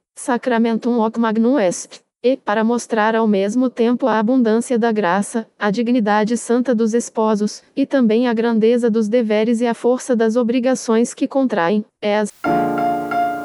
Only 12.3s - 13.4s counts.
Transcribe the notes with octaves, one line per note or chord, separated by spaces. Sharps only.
D#2 D3 F3 G#3 F5
F5
F5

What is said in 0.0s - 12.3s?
Sacramentum hoc magnum est. E, para mostrar ao mesmo tempo a abundância da graça, a dignidade santa dos esposos, e também a grandeza dos deveres e a força das obrigações que contraem, é as